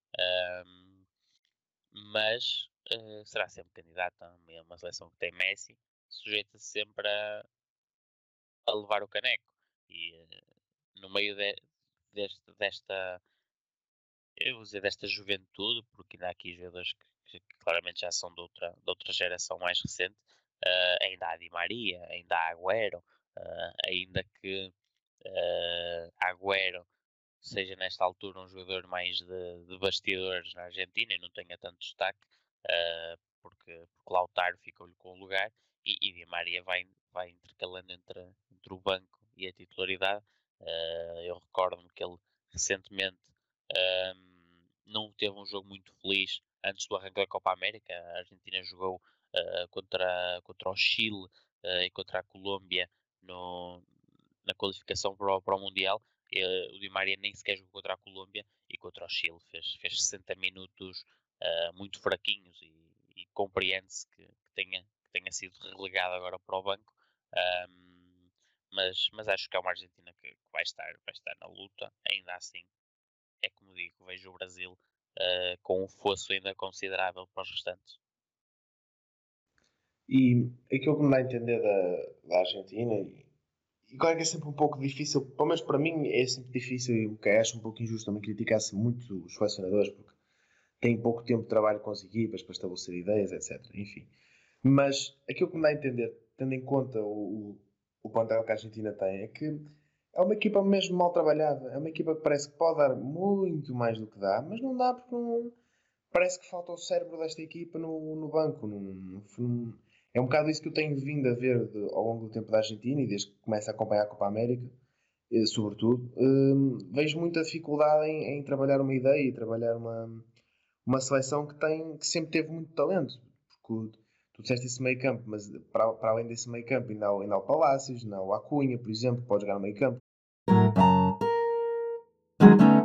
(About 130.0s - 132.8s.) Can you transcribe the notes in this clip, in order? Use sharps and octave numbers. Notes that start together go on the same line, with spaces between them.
A2 F#3 A#4
F#2 C#3 E5 A5 A#5
A#4
D#3 F#3 G#3 C#4 F#4 G#4
D3 A3 B3 C#4 D#4